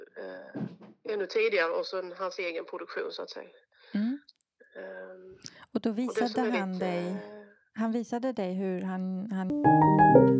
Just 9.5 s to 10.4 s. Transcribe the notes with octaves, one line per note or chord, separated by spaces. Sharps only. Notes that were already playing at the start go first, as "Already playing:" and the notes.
Already playing: D4
D#3 G#5
A#5
G3
G#5
C3
A#4